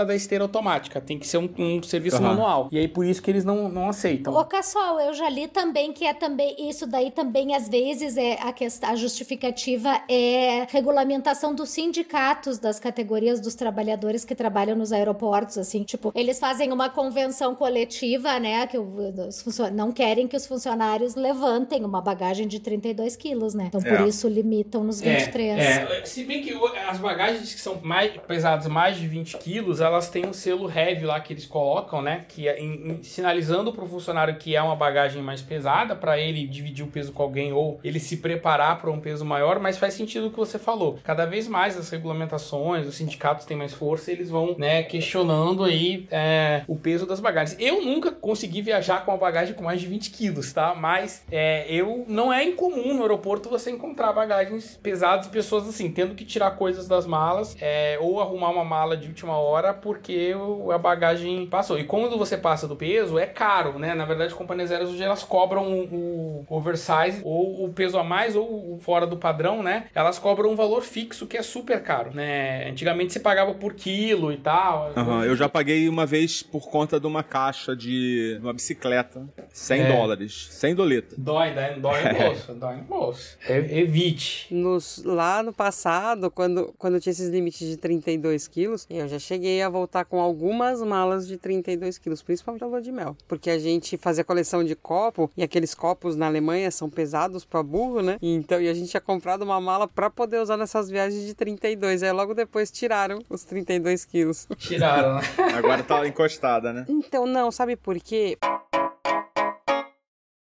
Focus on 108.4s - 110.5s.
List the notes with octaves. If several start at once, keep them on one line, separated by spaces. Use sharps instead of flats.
C#3 E3 G#3
C#3 E3 G#3
C#3 E3 G#3
C#3 E3 G#3
A#3 C#4 G#4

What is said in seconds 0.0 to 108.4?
da esteira automática. Tem que ser um, um serviço Aham. manual. E aí por isso que eles não, não aceitam. Ô, Cassol, eu já li também que é também isso daí também às vezes é a questão a justificativa é regulamentação dos sindicatos das categorias dos trabalhadores que trabalham nos aeroportos, assim, tipo, eles fazem uma convenção coletiva, né, que os não querem que os funcionários levantem uma bagagem de 32 quilos, né? Então por É. isso limitam nos 23. É, é, se bem que as bagagens que são mais pesadas, mais de 20 quilos, elas têm um selo heavy lá que eles colocam, né? Que é em- em- sinalizando pro funcionário que é uma bagagem mais pesada, pra ele dividir o peso com alguém ou ele se preparar para um peso maior, mas faz sentido o que você falou. Cada vez mais as regulamentações, os sindicatos têm mais força, eles vão, né, questionando aí é, o peso das bagagens. Eu nunca consegui viajar com uma bagagem com mais de 20 quilos, tá? Mas é, eu não é incomum no aeroporto você encontrar bagagens pesadas, pessoas assim, tendo que tirar coisas das malas é, ou arrumar uma mala de última hora porque a bagagem passou. E quando você passa do peso, é caro, né? Na verdade, companhias aéreas hoje elas cobram o, oversize ou o peso a mais ou o fora do padrão, né? Elas cobram um valor fixo que é super caro, né? Antigamente você pagava por quilo e tal. Aham, eu já paguei uma vez por conta de uma caixa de uma bicicleta. 100 É. dólares. 100 doleta. Dói, dói, dói no bolso, dói no bolso. Evite. Nos, lá no passado, quando, quando tinha esses limites de 32 quilos, eu já cheguei a voltar com algumas malas de 32 quilos, principalmente a lua de mel. Porque a gente fazia coleção de copo, e aqueles copos na Alemanha são pesados pra burro, né? E Então, e a gente tinha comprado uma mala pra poder usar nessas viagens de 32. Aí logo depois tiraram os 32 quilos. Tiraram, né? Agora tá encostada, né? Então, não, sabe por quê?